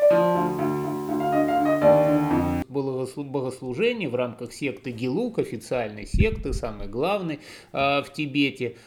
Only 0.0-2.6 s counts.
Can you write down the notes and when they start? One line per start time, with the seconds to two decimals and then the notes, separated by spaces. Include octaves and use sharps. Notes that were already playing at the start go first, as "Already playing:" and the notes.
Already playing: D5
0.10 F3
0.34 D2
0.58 D2
0.84 D2
1.08 D2
1.20 F5
1.32 D3 D#5
1.48 F5
1.57 D3
1.65 D#5
1.81 D#2 D5
2.06 D3
2.30 F2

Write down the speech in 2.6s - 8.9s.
богослужении в рамках секты Гелук, официальной секты, самой главной э, в Тибете.